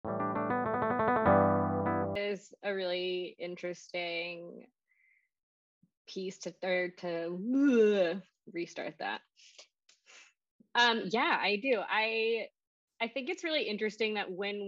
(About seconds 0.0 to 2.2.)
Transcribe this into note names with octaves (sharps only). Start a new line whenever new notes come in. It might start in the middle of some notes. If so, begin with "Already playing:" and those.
A2 E3 G3
D4 G4
A3 D4
B3
A3
B3
A3
B3
A3
B3
A3
G2 E3 G3 B3
B3 E4